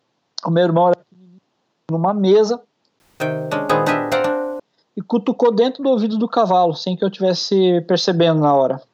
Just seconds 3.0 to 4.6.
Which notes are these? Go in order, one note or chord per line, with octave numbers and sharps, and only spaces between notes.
C3 D#3 G5
G#3 C#4 D4
A#2 D#3 G#3 B3 C4 G#4
D4 G4 G#4 D#5 E5
C4 C5 D5 F5 F#5 A#5
D4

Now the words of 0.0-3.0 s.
o meu irmão era numa mesa